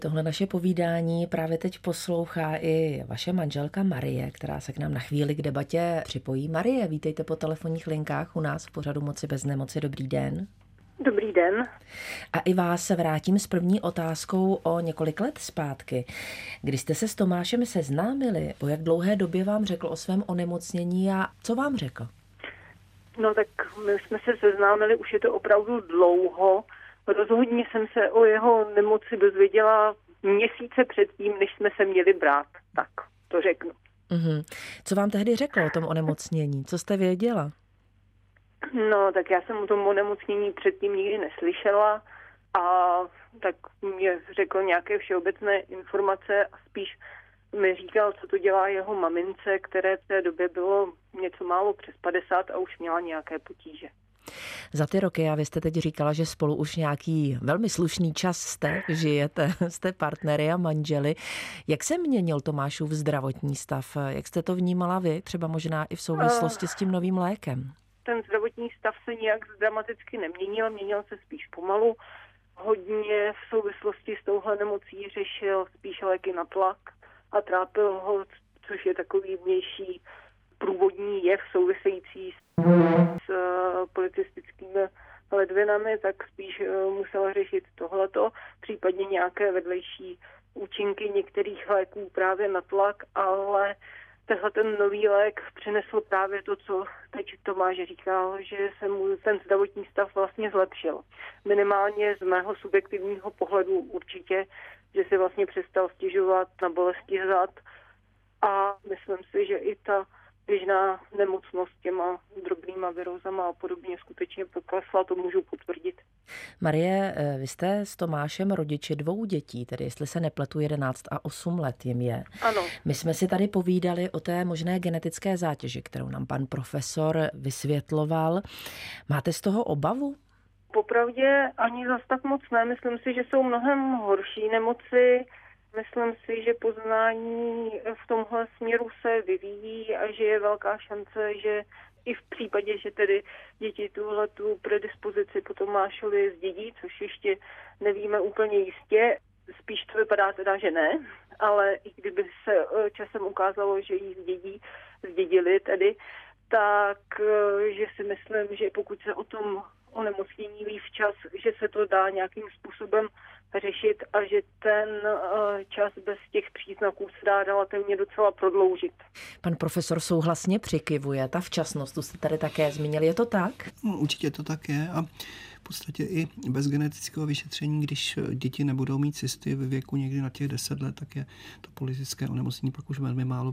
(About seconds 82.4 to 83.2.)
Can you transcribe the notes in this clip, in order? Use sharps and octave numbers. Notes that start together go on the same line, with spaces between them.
E3
F3
E3
F3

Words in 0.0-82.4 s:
tohle naše povídání právě teď poslouchá i vaše manželka Marie, která se k nám na chvíli k debatě připojí. Marie, vítejte po telefonních linkách u nás v pořadu Moci bez nemoci. Dobrý den. Dobrý den. A i vás se vrátím s první otázkou o několik let zpátky. Kdy jste se s Tomášem seznámili, po jak dlouhé době vám řekl o svém onemocnění a co vám řekl? No tak my jsme se seznámili, už je to opravdu dlouho, Rozhodně jsem se o jeho nemoci dozvěděla měsíce předtím, než jsme se měli brát. Tak, to řeknu. Mm-hmm. Co vám tehdy řekl o tom onemocnění? Co jste věděla? No, tak já jsem o tom onemocnění předtím nikdy neslyšela a tak mě řekl nějaké všeobecné informace a spíš mi říkal, co to dělá jeho mamince, které v té době bylo něco málo přes 50 a už měla nějaké potíže. Za ty roky, a vy jste teď říkala, že spolu už nějaký velmi slušný čas jste, žijete, jste partnery a manželi. Jak se měnil Tomášův zdravotní stav? Jak jste to vnímala vy, třeba možná i v souvislosti s tím novým lékem? Ten zdravotní stav se nějak dramaticky neměnil, měnil se spíš pomalu. Hodně v souvislosti s touhle nemocí řešil spíš léky na tlak a trápil ho, což je takový vnější průvodní jev související